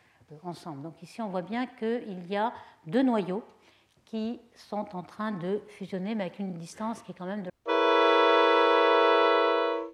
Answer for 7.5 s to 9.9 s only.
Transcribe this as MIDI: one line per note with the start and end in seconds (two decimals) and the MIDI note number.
7.68 9.86 64
7.68 9.86 68
7.68 9.86 70
7.68 9.86 71
7.68 9.86 73
7.68 9.86 76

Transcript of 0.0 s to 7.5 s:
ensemble. Donc ici, on voit bien qu'il y a deux noyaux qui sont en train de fusionner, mais avec une distance qui est quand même de